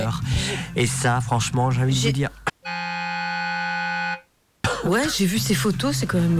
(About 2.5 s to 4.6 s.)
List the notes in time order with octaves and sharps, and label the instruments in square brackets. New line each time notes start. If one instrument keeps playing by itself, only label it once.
[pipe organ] F3 G#5 F#6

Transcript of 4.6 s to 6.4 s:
Ouais, j'ai vu ces photos, c'est quand même.